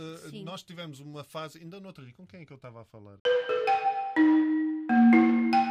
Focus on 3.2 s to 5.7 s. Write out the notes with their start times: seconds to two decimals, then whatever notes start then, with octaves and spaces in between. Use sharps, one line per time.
3.25 B4
3.49 A4
3.67 G5
4.16 D#4
4.89 A#3
5.13 E4
5.53 G5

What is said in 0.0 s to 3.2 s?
ah, Sim. nós tivemos uma fase. Ainda no outro dia, com quem é que eu estava a falar?